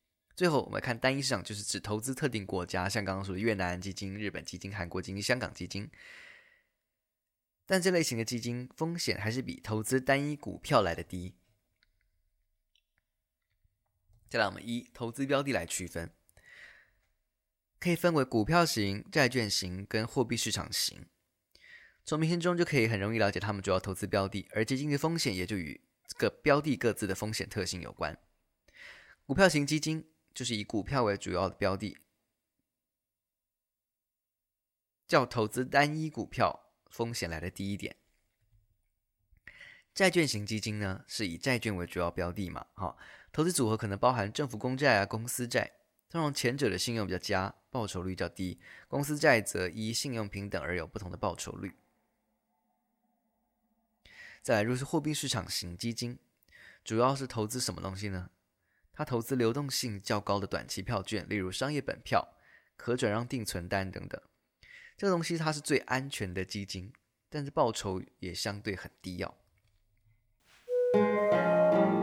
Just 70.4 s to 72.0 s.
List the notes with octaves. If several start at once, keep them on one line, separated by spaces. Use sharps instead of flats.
B4
G#3 C5
D#5
F3 C#4
A2 F3 G3